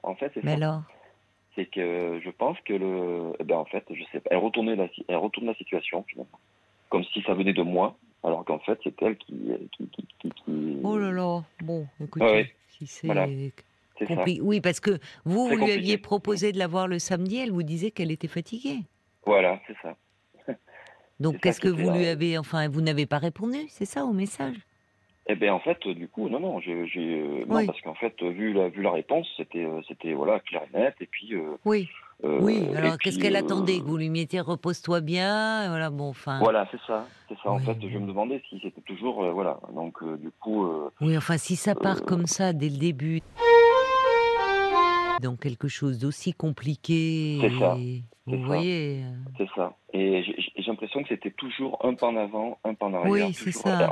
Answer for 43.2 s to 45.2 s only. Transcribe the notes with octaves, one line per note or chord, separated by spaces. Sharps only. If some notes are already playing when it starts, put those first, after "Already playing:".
A#4
C5
A#4
G4
F4